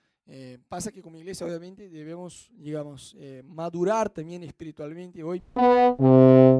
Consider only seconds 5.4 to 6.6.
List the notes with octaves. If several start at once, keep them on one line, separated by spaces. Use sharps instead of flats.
B3
C3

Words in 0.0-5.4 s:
Eh, pasa que como iglesia obviamente debemos, digamos, eh, madurar también espiritualmente. Hoy